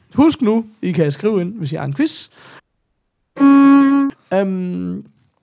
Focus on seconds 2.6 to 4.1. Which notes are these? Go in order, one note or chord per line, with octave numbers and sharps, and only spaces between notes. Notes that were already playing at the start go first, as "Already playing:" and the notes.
C#4